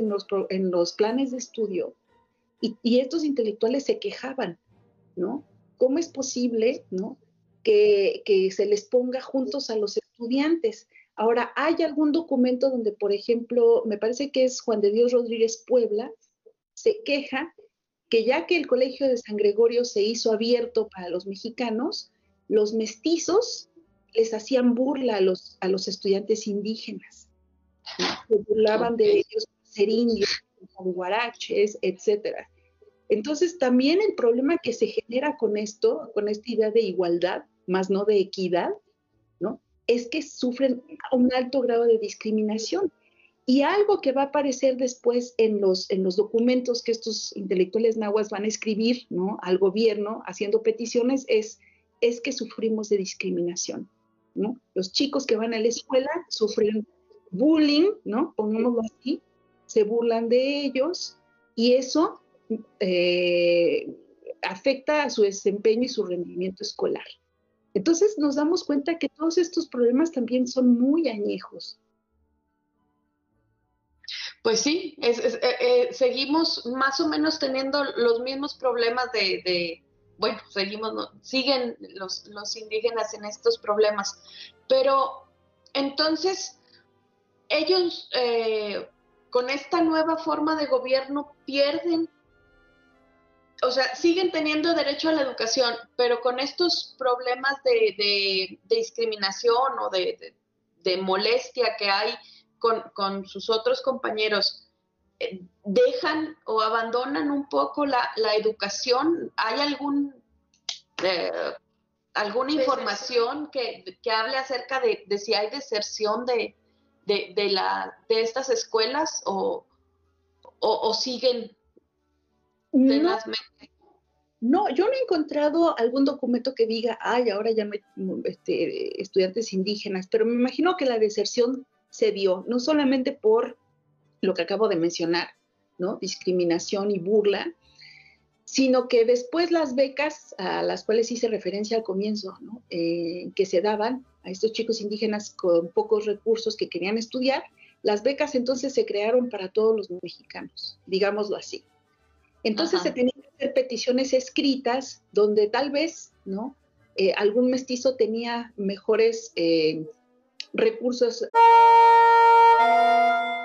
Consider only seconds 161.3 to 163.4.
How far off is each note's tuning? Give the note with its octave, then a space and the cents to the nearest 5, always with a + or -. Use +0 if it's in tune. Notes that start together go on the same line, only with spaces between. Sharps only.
A#4 -15 D#5 -15
B3 +0 F5 +0